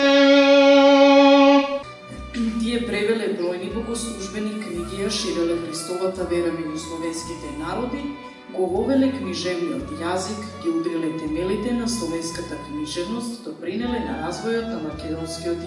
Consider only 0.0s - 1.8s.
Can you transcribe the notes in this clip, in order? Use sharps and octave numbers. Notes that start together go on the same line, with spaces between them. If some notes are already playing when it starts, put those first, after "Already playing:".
Already playing: C#4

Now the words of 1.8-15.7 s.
Тие превеле бројни богослужбени книги, ја ширеле Христовата вера меѓу словенските народи, го вовеле книжевниот јазик, ги удриле темелите на словенската книжевност, допринеле на развојот на македонскиот